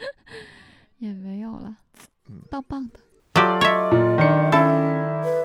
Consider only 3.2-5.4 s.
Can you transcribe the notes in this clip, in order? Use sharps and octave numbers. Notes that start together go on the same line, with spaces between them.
F#3 F4 G4 A4 D5
C#5 D#5 E5
A#2
D#3 D4 C#7
C#4 E4 A4
B4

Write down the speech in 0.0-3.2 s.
也没有了，嗯棒棒的，